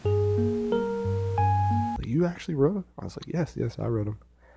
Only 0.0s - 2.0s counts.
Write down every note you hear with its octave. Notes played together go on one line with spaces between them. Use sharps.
G2 G#4
A#3
G3 A#4
G2
G2 G#5
A#3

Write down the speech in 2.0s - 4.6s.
Like, you actually wrote them? I was like, yes, yes, I wrote them.